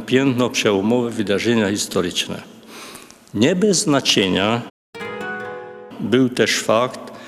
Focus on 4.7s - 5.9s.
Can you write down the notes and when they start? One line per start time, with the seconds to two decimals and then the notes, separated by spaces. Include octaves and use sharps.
4.95 A#4
5.00 B2 G#3 G#4
5.21 F#4
5.40 B2 G#3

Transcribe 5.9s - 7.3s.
był też fakt,